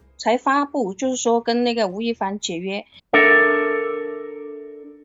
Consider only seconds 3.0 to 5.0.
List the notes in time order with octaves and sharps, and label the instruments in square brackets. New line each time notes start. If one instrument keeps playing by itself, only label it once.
[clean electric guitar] D4 A4 A#4 E5